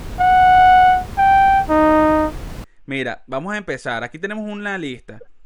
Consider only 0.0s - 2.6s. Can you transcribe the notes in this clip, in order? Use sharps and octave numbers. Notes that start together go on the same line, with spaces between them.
F#5
G5
D#4